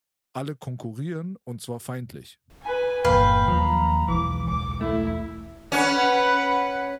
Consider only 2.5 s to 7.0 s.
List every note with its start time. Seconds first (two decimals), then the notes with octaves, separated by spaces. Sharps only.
2.62 B4 G#5
3.04 G1 E2 A#2 B4 F5 G5
3.48 D#2 F3 F#3 A#3 A#5
4.08 B1 E2 E3 G#3 D6
4.47 C#2 D6
4.81 A3 E4
5.72 C#4 B4 F#5